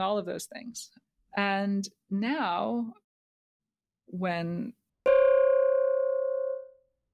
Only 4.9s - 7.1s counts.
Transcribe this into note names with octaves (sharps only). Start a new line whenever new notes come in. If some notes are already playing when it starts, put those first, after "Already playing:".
C5 C#5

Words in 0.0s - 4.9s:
all of those things. And now, when,